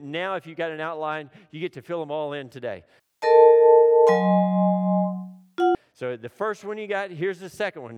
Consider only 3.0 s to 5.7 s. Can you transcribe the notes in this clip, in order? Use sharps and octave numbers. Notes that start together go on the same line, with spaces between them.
A4 A#4 D#5 A5
F#3 D#5 G#5 C6
F4 F#5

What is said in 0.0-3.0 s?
Now, if you got an outline, you get to fill them all in today.